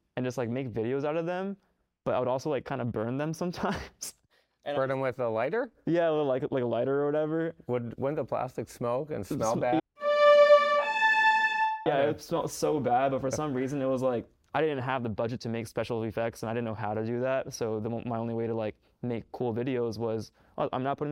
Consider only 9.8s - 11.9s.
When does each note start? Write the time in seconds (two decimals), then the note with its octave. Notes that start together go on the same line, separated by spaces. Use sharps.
10.04 D5
10.84 A5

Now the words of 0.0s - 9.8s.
and just like make videos out of them, but I would also like kind of burn them sometimes. And burn them with a lighter? Yeah, like like a lighter or whatever. Would wouldn't the plastic smoke and smell bad?